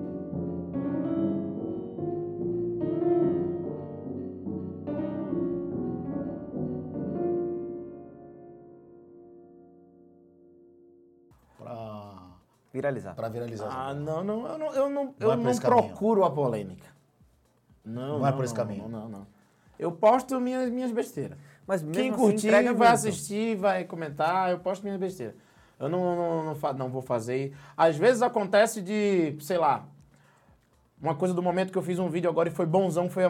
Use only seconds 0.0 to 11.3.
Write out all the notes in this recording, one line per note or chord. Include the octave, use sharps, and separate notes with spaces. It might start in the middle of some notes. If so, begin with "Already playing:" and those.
Already playing: F#1 E2 C#3 F#3 A#3 D4
F1 F2 C#3
F#1 F2 C3 C#4
D4
D#4
E4
G1 G2 E3 G#3 C4
B1 A2 F#3 A#3
G#1 G#2 E3 G#3 C4 F4
A#1 A#2 F3
D#2 D3 F3 D#4
E4
F4
E4
G#1 F#2 C#3 F3 D#4
G2 D3 G3 A#3
F#2 C#3 F#3 B3
F#2 D#3 F#3 A3
C2 C3 E3 G3 D4
D#4
D#4
D4
A#1 A2 F3 C#4
F#1 E2 B2 G#3 C4
C#4
B1 A2 F#3 D4
G#1 F#2 D#3 F#3 B3
G1 F2 C#3 F#3 A#3 D4
F4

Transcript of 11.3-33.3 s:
pra, Viralizar. pra viralizar. Ah, não, não, eu não, eu não, Não eu é não procuro a polêmica. Não, Não é por esse caminho. Não, não, não. Eu posto minhas, minhas besteiras. Mas mesmo Quem assim, curtir vai muito. assistir, vai comentar, eu posto minhas besteiras. Eu não, não, não, não vou fazer. Às vezes acontece de, sei lá, uma coisa do momento que eu fiz um vídeo agora e foi bonzão, foi a